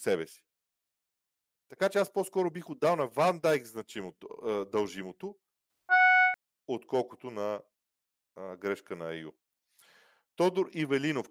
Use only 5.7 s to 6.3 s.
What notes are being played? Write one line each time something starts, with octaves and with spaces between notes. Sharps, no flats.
F#5